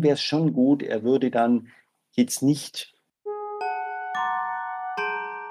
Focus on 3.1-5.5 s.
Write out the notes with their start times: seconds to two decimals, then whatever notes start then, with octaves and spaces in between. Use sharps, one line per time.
3.25 G#4
3.61 F#5 A5
4.15 A#5 C6 D6 A6
4.97 G#4 A5 A#5 C6 G6 D7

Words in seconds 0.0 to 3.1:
wäre es schon gut, er würde dann jetzt nicht